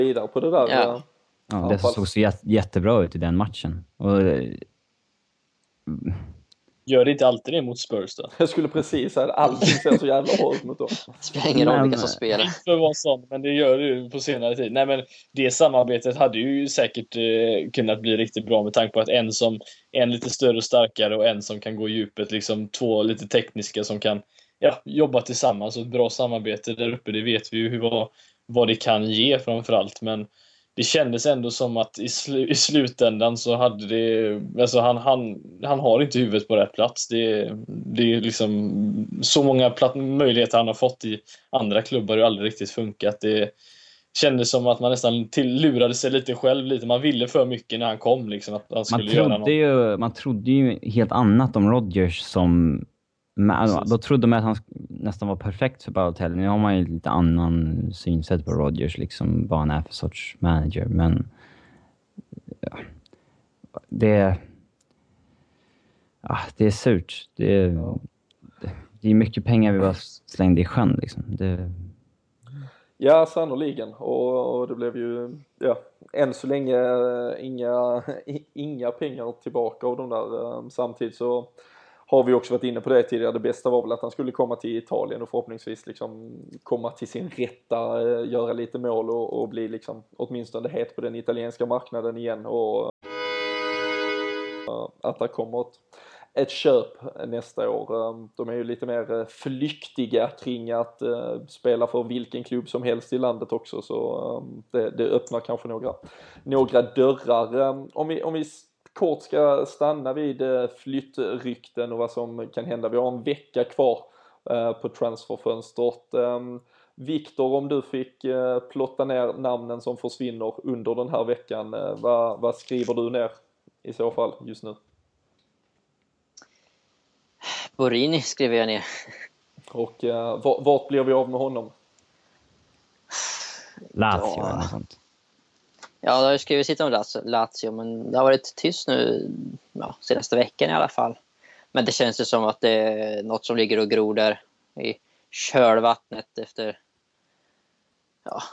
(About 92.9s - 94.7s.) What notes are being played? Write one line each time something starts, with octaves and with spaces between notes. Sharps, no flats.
D#4 G#4 B4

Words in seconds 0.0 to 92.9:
vidare på det där. Ja. Ja, det såg så jättebra ut i den matchen. Och, Gör det inte alltid det mot Spurs då? Jag skulle precis säga att allting ser så jävla ut mot dem. Det spelar ingen roll Men- vilka som spelar. För att vara sån, men det gör det ju på senare tid. Nej, men det samarbetet hade ju säkert eh, kunnat bli riktigt bra med tanke på att en som en lite större och starkare och en som kan gå i djupet. Liksom två lite tekniska som kan ja, jobba tillsammans och ett bra samarbete där uppe. Det vet vi ju hur, vad, vad det kan ge framförallt. Men det kändes ändå som att i, slu, i slutändan så hade det... Alltså han, han, han har inte huvudet på rätt plats. Det, det är liksom så många möjligheter han har fått i andra klubbar har aldrig riktigt funkat. Det kändes som att man nästan till, lurade sig lite själv. lite. Man ville för mycket när han kom. Liksom, att han Man skulle göra något. trodde, ju, man trodde ju helt annat om Rodgers som... Men, alltså, då trodde man att han nästan var perfekt för Balotelli. Nu har man ju lite annan synsätt på Rodgers, liksom vad han är för sorts manager. Men... Ja, det... Ja, det är surt. Det är, det, det är mycket pengar vi bara slängde i sjön. Liksom. Det, Ja, sannoliken. Och, och det blev ju, ja, än så länge eh, inga, inga pengar tillbaka av de där. eh, Samtidigt så har vi också varit inne på det tidigare. Det bästa var väl att han skulle komma till Italien och förhoppningsvis liksom komma till sin rätta, eh, göra lite mål och, och bli liksom åtminstone het på den italienska marknaden igen och